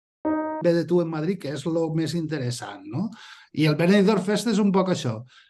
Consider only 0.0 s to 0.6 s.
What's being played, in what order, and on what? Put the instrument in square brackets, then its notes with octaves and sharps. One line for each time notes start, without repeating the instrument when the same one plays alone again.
[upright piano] D#4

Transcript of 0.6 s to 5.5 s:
bé de tu en Madrid, que és el més interessant, no? I el Benidorm Fest és un poc això.